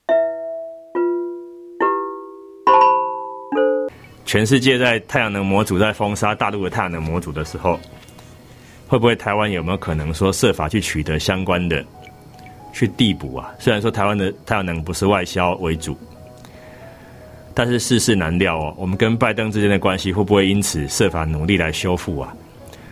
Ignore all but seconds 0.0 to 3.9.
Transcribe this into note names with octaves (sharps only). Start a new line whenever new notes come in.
E4 B4 E5
F4 B4
E4 G4 B4
E4 G4 C5 B5
A5
B5
D4 A4 C5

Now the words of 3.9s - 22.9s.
全世界在太阳能模组在封杀大陆的太阳能模组的时候，会不会台湾有没有可能说设法去取得相关的去递补啊？虽然说台湾的太阳能不是外销为主，但是世事难料哦，我们跟拜登之间的关系会不会因此设法努力来修复啊？